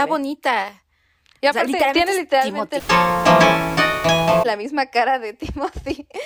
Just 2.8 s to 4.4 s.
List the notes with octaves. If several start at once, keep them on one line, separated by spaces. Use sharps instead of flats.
F3 A#3 F4 A4 C#5
E3 F3 G3 A3 A#3
C#4 E4 A4 G#5
F#4 D5 D#5
E3 G#5
F3 A3